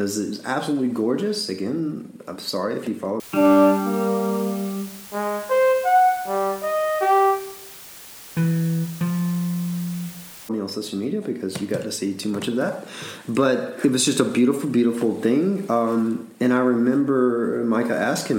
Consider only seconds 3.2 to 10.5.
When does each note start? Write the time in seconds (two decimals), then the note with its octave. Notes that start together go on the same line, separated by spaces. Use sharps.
3.33 G3 D4
3.85 A#3
5.13 G#3
5.50 C5
5.85 F#5
6.27 G3
6.62 D#5
7.01 G4
8.37 E3
9.01 F3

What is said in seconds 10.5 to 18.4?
me on social media because you got to see too much of that. But it was just a beautiful, beautiful thing. Um, and I remember Micah asking